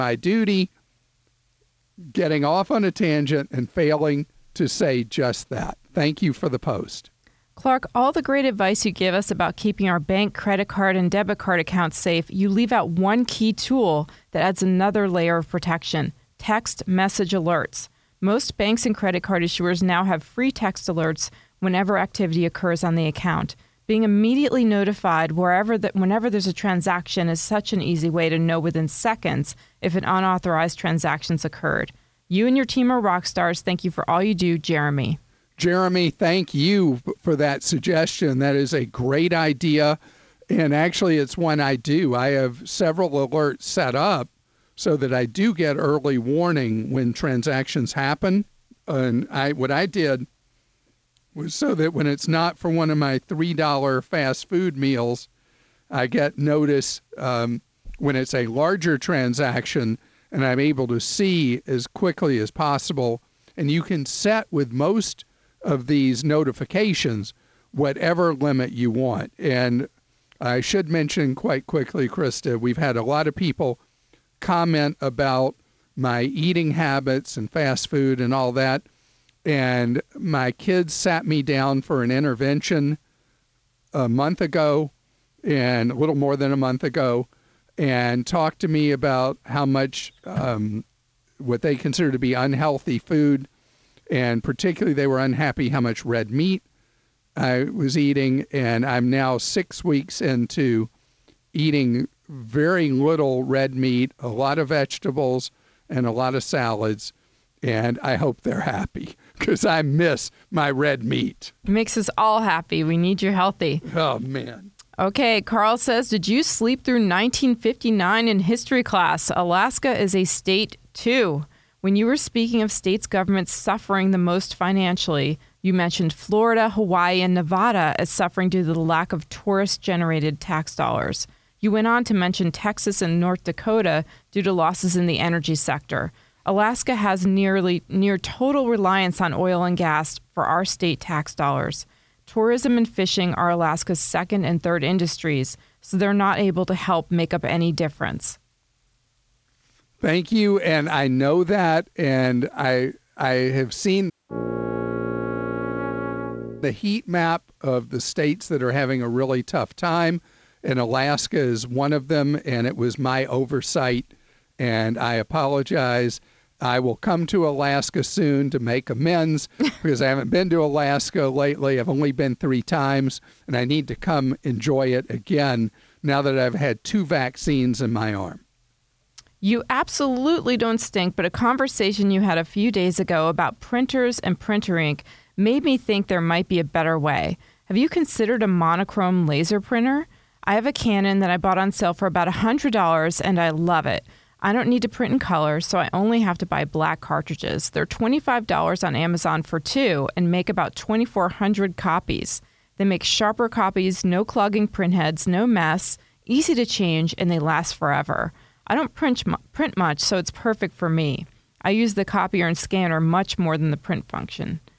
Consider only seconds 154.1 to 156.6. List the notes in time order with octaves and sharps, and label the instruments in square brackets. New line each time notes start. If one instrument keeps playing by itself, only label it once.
[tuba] A#1 [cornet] C#4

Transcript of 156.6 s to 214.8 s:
the heat map of the states that are having a really tough time. And Alaska is one of them. And it was my oversight. And I apologize. I will come to Alaska soon to make amends because I haven't been to Alaska lately. I've only been three times, and I need to come enjoy it again now that I've had two vaccines in my arm. You absolutely don't stink, but a conversation you had a few days ago about printers and printer ink made me think there might be a better way. Have you considered a monochrome laser printer? I have a Canon that I bought on sale for about $100 and I love it. I don't need to print in color, so I only have to buy black cartridges. They're $25 on Amazon for two and make about 2,400 copies. They make sharper copies, no clogging printheads, no mess, easy to change, and they last forever. I don't print, print much, so it's perfect for me. I use the copier and scanner much more than the print function.